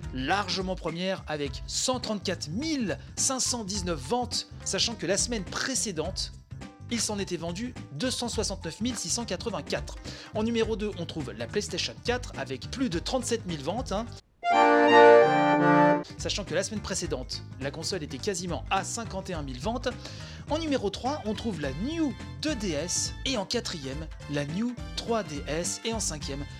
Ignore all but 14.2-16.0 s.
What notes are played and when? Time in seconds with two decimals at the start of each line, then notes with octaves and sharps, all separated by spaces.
14.44 F5
14.51 A#2 A#3 D4 G5
14.87 A#2 A#3 D4 A#5
15.21 D3 F3 D4 G5
15.56 D3 F3 D4